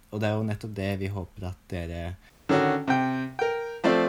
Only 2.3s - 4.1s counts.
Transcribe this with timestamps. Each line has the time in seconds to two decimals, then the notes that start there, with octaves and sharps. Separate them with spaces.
2.49 D3 D#3 C#4 F#4
2.88 C3 G5
3.39 A#4 G5
3.84 F3 A3 C4 D5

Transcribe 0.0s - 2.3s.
Og det er jo nettopp det vi håper at dere,